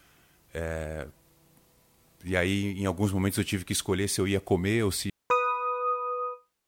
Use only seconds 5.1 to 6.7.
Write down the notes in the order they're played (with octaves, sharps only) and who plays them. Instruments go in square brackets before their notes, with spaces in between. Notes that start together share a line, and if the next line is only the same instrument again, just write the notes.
[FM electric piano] B4 D#6